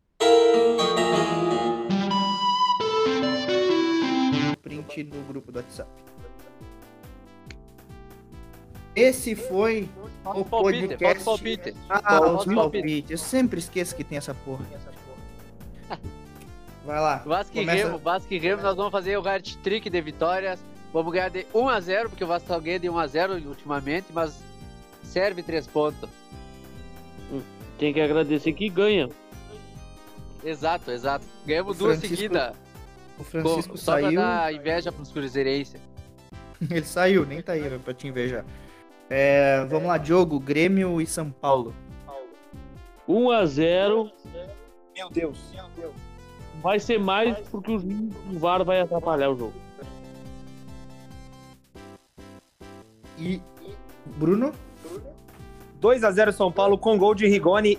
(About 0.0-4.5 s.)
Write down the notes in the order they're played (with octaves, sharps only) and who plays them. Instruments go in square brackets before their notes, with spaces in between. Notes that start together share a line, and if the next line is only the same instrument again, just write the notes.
[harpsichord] E4 A4 A#4 E5 F5 G5
A#3
F2 D#5 G5 C#6
A#2 E5 A#5
E3 G#3 F4
A#2
[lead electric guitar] G3
B5
A4
C4
D5
F#4
E4
C4
D3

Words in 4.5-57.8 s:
print no grupo do WhatsApp. Esse foi o palpite, podcast. palpite. Ah, os palpite. palpites. Eu sempre esqueço que tem essa porra. Vai lá. Vasco e Remo, Vasco e Remo, nós vamos fazer o hat trick de vitórias. Vamos ganhar de 1x0, porque o Vasco só ganha de 1x0 ultimamente, mas serve 3 pontos. Tem que agradecer que ganha. Exato, exato. Ganhamos O duas seguidas. O Francisco Com- Só pra saiu. dar inveja pros cruzeirenses. Ele saiu, nem tá aí né, pra te invejar. É, vamos lá, Diogo, Grêmio e São Paulo. 1x0. Meu Deus. Meu Deus. Vai ser mais porque o juiz do VAR vai atrapalhar o jogo. E Bruno? 2x0 São Paulo com gol de Rigoni